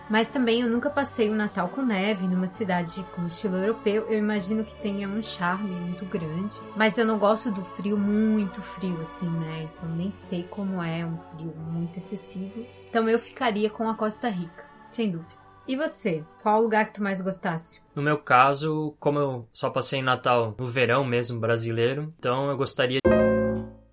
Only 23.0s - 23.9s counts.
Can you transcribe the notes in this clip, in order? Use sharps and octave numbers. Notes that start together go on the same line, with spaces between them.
A1 A2 F#3 C5
D#5
C5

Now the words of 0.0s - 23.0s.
Mas também eu nunca passei o Natal com neve numa cidade com estilo europeu. Eu imagino que tenha um charme muito grande. Mas eu não gosto do frio muito frio, assim, né? Então nem sei como é um frio muito excessivo. Então eu ficaria com a Costa Rica, sem dúvida. E você? Qual lugar que tu mais gostasse? No meu caso, como eu só passei Natal no verão mesmo brasileiro, então eu gostaria